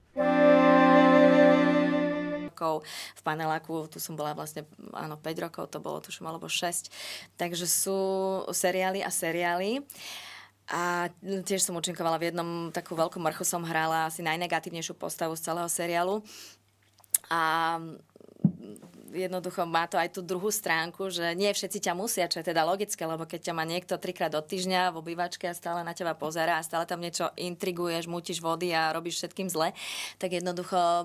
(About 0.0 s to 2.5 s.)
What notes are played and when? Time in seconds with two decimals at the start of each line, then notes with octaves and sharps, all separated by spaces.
0.18 F3 C4 D4 D5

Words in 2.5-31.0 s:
rokov. V paneláku tu som bola vlastne, áno, 5 rokov, to bolo tuším, alebo 6. Takže sú seriály a seriály. A tiež som účinkovala v jednom takú veľkú mrchu, som hrala asi najnegatívnejšiu postavu z celého seriálu. A jednoducho má to aj tú druhú stránku, že nie všetci ťa musia, čo je teda logické, lebo keď ťa má niekto trikrát do týždňa v obývačke a stále na teba pozera a stále tam niečo intriguješ, mutíš vody a robíš všetkým zle, tak jednoducho